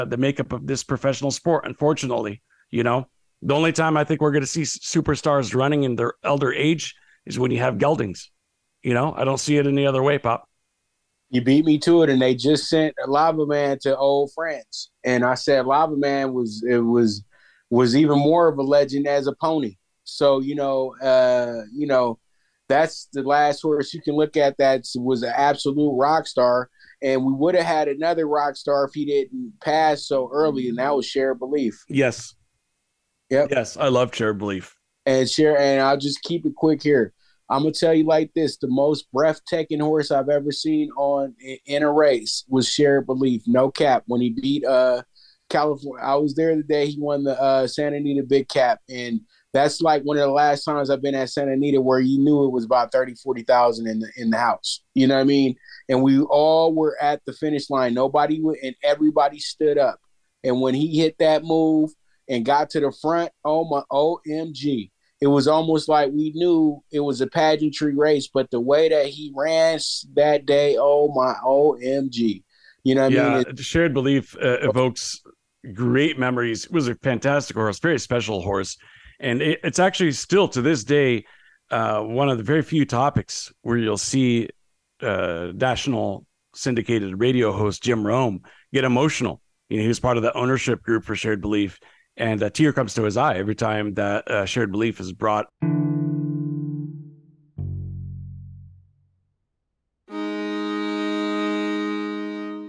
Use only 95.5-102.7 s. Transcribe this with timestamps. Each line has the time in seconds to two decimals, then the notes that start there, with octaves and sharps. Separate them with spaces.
95.62 D3 E3
97.58 F#1
100.10 G#3 D#4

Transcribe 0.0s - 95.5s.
the makeup of this professional sport. Unfortunately, you know, the only time I think we're going to see superstars running in their elder age is when you have geldings. You know, I don't see it any other way, Pop. You beat me to it, and they just sent Lava Man to Old Friends, and I said Lava Man was it was was even more of a legend as a pony. So you know, uh, you know, that's the last horse you can look at that was an absolute rock star. And we would have had another rock star if he didn't pass so early, and that was Shared Belief. Yes, Yep. Yes, I love Shared Belief. And share, and I'll just keep it quick here. I'm gonna tell you like this: the most breathtaking horse I've ever seen on in a race was Shared Belief, no cap. When he beat uh California, I was there the day he won the uh, Santa Anita Big Cap, and that's like one of the last times I've been at Santa Anita where you knew it was about 30, 40,000 in the in the house. You know what I mean? And we all were at the finish line. Nobody would, and everybody stood up. And when he hit that move, and got to the front, oh my OMG. It was almost like we knew it was a pageantry race, but the way that he ran that day, oh my OMG. You know what yeah, I mean? It, shared belief uh, evokes great memories. It was a fantastic horse, very special horse. And it, it's actually still to this day uh, one of the very few topics where you'll see uh, national syndicated radio host Jim Rome get emotional. You know, he was part of the ownership group for Shared Belief, and a tear comes to his eye every time that uh, Shared Belief is brought